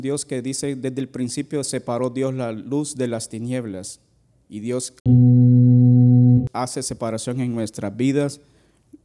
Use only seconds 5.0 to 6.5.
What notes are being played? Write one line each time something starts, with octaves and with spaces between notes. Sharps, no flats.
B2